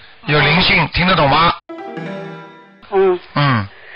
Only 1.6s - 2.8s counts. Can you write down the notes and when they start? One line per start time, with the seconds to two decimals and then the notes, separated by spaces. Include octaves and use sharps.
1.69 E4
1.78 G4
1.87 A#3
1.97 E3
2.06 G3